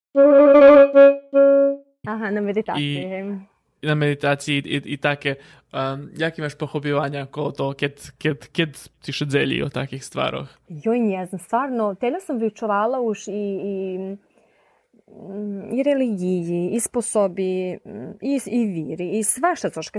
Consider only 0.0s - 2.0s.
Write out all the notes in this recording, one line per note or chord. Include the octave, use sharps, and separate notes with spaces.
C#4
D4
C#4
D4
C#4
D4
C#4
D4
C#4
C#4
C#4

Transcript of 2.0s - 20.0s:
Aha, na meditácii. I, na meditácii i, i také. Um, jaké máš pochopivanja okolo toho, keď, keď, keď si šedzeli o takých stvaroch? Joj, ne znam, stvarno, tele sam vyučovala už i, i i religiji, i sposobi, i, i viri, i svašta coška.